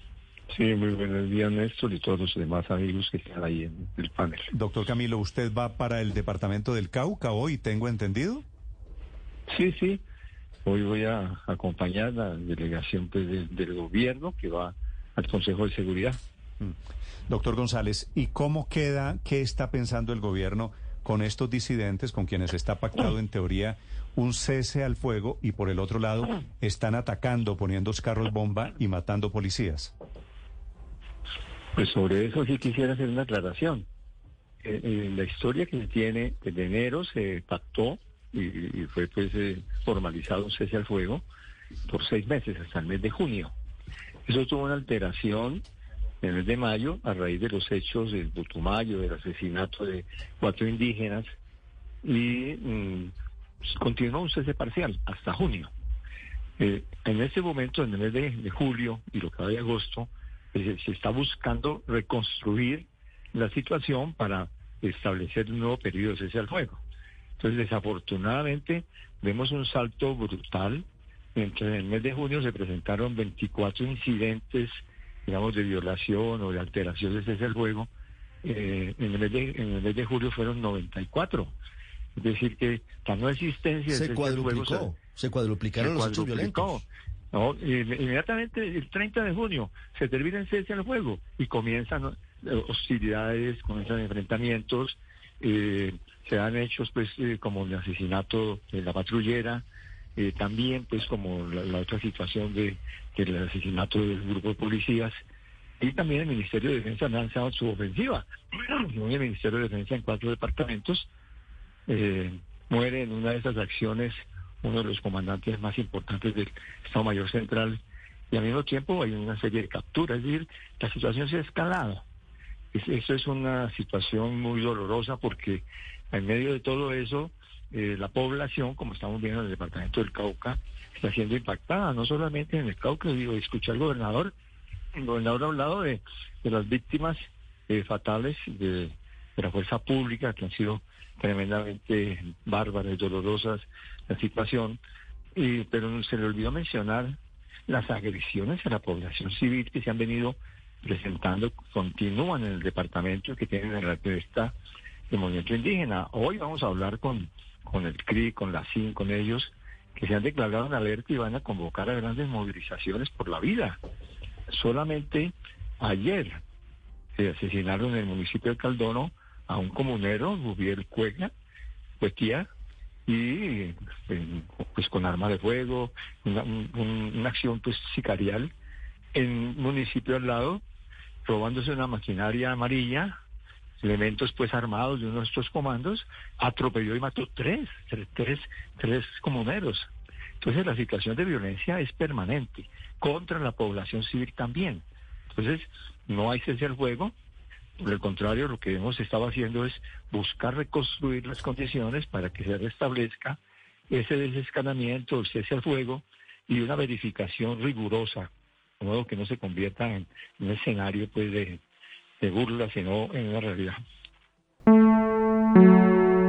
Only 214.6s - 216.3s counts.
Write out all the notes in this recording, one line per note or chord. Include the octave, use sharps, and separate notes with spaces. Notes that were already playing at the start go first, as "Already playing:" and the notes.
A3
F#3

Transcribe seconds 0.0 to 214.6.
Sí, muy buenos días, Néstor, y todos los demás amigos que están ahí en el panel. Doctor Camilo, ¿usted va para el departamento del Cauca hoy, tengo entendido? Sí, sí. Hoy voy a acompañar la delegación pues, del gobierno que va al Consejo de Seguridad. Mm. Doctor González, ¿y cómo queda, qué está pensando el gobierno con estos disidentes con quienes está pactado en teoría un cese al fuego y por el otro lado están atacando, poniendo carros bomba y matando policías? Pues sobre eso sí quisiera hacer una aclaración. En, eh, la historia que se tiene, desde enero se pactó y, fue pues eh, formalizado un cese al fuego por seis meses hasta el mes de junio. Eso tuvo una alteración en el mes de mayo a raíz de los hechos del Butumayo, del asesinato de cuatro indígenas y mm, continuó un cese parcial hasta junio. Eh, en ese momento, en el mes de, julio y lo que va de agosto, eh, se está buscando reconstruir la situación para establecer un nuevo periodo de cese al fuego. Entonces, desafortunadamente, vemos un salto brutal. Entre el mes de junio se presentaron 24 incidentes, digamos, de violación o de alteración de cese al fuego. Eh, en, el mes de, en el mes de julio fueron 94. Es decir, que la no existencia se cuadruplicó, se, cuadruplicaron los hechos violentos. No, inmediatamente el 30 de junio se termina el cese al fuego y comienzan eh, hostilidades, comienzan enfrentamientos. Eh, se dan hechos pues eh, como el asesinato de la patrullera, eh, también pues como la, otra situación de, del asesinato del grupo de policías y también el Ministerio de Defensa ha lanzado su ofensiva. el Ministerio de Defensa en cuatro departamentos eh, muere en una de esas acciones uno de los comandantes más importantes del Estado Mayor Central y al mismo tiempo hay una serie de capturas, es decir, la situación se ha escalado. Eso es una situación muy dolorosa porque en medio de todo eso, eh, la población, como estamos viendo en el departamento del Cauca, está siendo impactada, no solamente en el Cauca, digo, escuché al gobernador, el gobernador ha hablado de, las víctimas eh, fatales de, la fuerza pública, que han sido tremendamente bárbaras, dolorosas la situación, y, pero se le olvidó mencionar las agresiones a la población civil que se han venido presentando, continúan en el departamento que tienen en la esta del movimiento indígena. Hoy vamos a hablar con, con el CRI, con la CIN, con ellos, que se han declarado en alerta y van a convocar a grandes movilizaciones por la vida. Solamente ayer se asesinaron en el municipio de Caldono a un comunero, Rubiel Cuega, Cuetía, y pues con arma de fuego, una, una acción pues sicarial en un municipio al lado, robándose una maquinaria amarilla elementos pues armados de uno de estos comandos, atropelló y mató tres, tres, tres, comuneros. Entonces la situación de violencia es permanente, contra la población civil también. Entonces no hay cese al fuego, por el contrario, lo que hemos estado haciendo es buscar reconstruir las condiciones para que se restablezca ese desescalamiento, el cese al fuego y una verificación rigurosa, de modo que no se convierta en un escenario pues de, de burla, sino en la realidad.